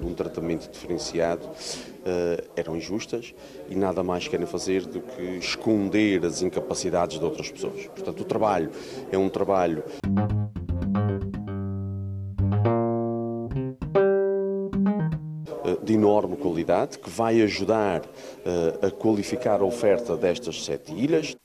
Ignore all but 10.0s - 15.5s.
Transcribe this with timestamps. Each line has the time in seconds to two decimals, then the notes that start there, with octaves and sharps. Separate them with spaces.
10.04 G2
10.17 G#2
10.29 G#2
10.56 F2
10.69 F2
10.82 G2
10.95 G#2
11.08 G2
11.21 G2
11.34 G#2
11.47 G2
12.38 G2
12.52 G#2
12.65 A#2
13.51 C#3
13.56 C3
13.82 D#3
13.95 G3
14.73 G3
14.86 G#3
14.99 D#3
15.12 D#3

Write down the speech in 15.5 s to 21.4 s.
uh, de enorme qualidade que vai ajudar uh, a qualificar a oferta destas sete ilhas.